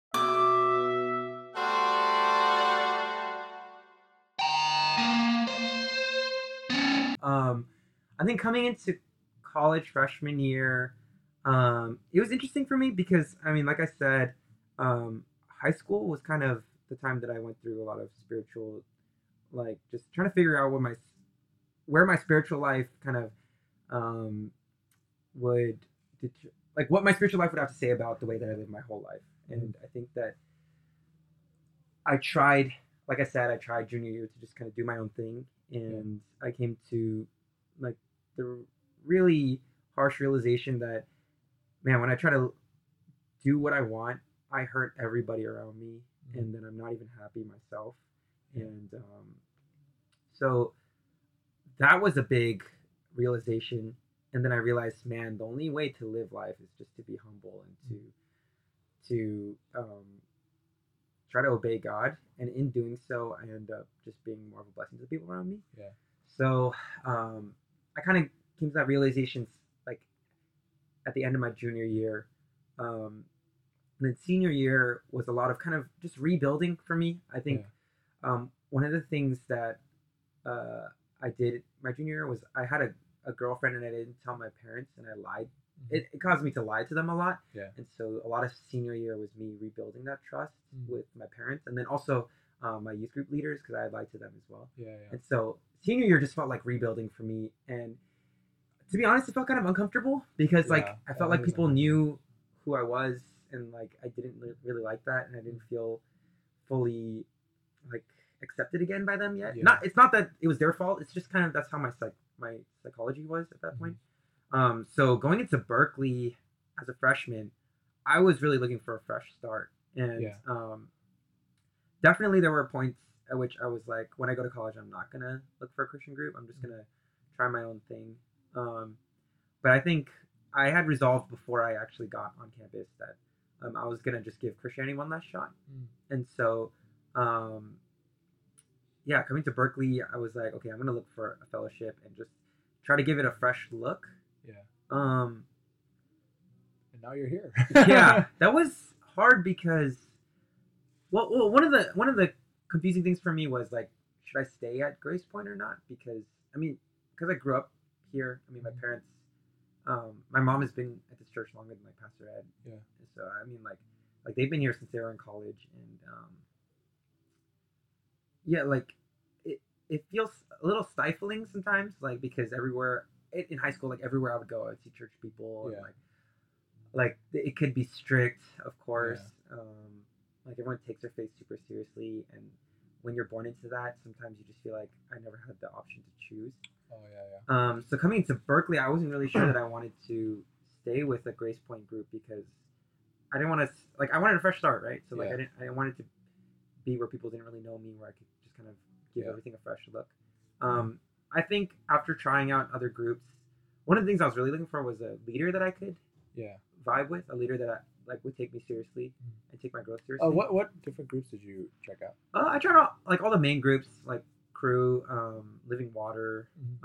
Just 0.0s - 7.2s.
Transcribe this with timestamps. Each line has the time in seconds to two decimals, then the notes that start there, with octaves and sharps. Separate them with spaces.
0.14 B2 E5 D6
1.55 G3 A3 F#4 C5 D5 F#5
4.39 G5 A#5
4.98 A#3
5.47 C5
6.70 B3 C#4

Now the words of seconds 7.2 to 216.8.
Um, I think coming into college freshman year, um, it was interesting for me because I mean, like I said, um, high school was kind of the time that I went through a lot of spiritual, like just trying to figure out what my where my spiritual life kind of um, would like what my spiritual life would have to say about the way that I live my whole life. And I think that I tried, like I said, I tried junior year to just kind of do my own thing, and I came to like the really harsh realization that man, when I try to do what I want, I hurt everybody around me, Mhm. and then I'm not even happy myself, and um, so that was a big realization and then i realized man the only way to live life is just to be humble and to to um, try to obey god. And in doing so i end up just being more of a blessing to the people around me. Yeah. so um, i kind of came to that realization like at the end of my junior year. Um, and then senior year was a lot of kind of just rebuilding for me. I think um, one of the things that uh, I did my junior year was I had a, a girlfriend and I didn't tell my parents and I lied. Mhm. It, it caused me to lie to them a lot. Yeah. And so a lot of senior year was me rebuilding that trust Mm. with my parents and then also um, my youth group leaders because I lied to them as well. yeah, yeah. And so senior year just felt like rebuilding for me. And to be honest, it felt kind of uncomfortable because like I felt like people knew who I was and like I didn't really like that and I didn't feel fully like accepted again by them yet. Yeah. Not it's not that it was their fault. It's just kind of that's how my psych my psychology was at that point. Um, so going into Berkeley as a freshman, I was really looking for a fresh start, and Yeah. um, definitely there were points at which I was like, when I go to college, I'm not gonna look for a Christian group. I'm just gonna try my own thing. Um, but I think I had resolved before I actually got on campus that um, I was gonna just give Christianity one last shot, Mm. and so. Um, yeah, coming to Berkeley, I was like, okay, I'm gonna look for a fellowship and just try to give it a fresh look. Yeah. Um, And now you're here. yeah, that was hard because, well, well, one of the one of the confusing things for me was like, should I stay at Grace Point or not? Because I mean, because I grew up here. I mean, my Mhm. parents, um, my mom has been at this church longer than like Pastor Ed. Yeah. And so I mean, like, like they've been here since they were in college, and um, yeah, like it feels a little stifling sometimes, like because everywhere in high school, like everywhere I would go, I would see church people, Yeah. and like like it could be strict, of course. Um, like everyone takes their faith super seriously, and when you're born into that, sometimes you just feel like I never had the option to choose. Oh yeah, yeah. Um, so coming to Berkeley, I wasn't really sure that I wanted to stay with the Grace Point group because I didn't want to like I wanted a fresh start, right? So like Yeah. I didn't I wanted to be where people didn't really know me, where I could just kind of give Yeah. everything a fresh look. Um, I think after trying out other groups, one of the things I was really looking for was a leader that I could Yeah. vibe with, a leader that I, like would take me seriously Mhm. and take my growth seriously. Oh, what what different groups did you check out? Uh, I tried out like all the main groups, like Cru, um, Living Water, Mhm.